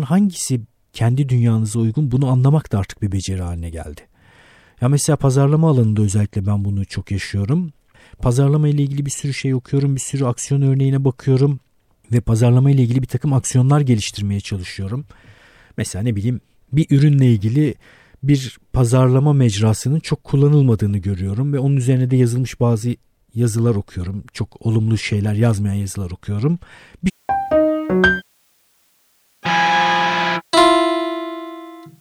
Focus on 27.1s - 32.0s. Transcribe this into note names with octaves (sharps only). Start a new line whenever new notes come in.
G5
D#4
F#3
G6
F3 E4 G#5
E4 F4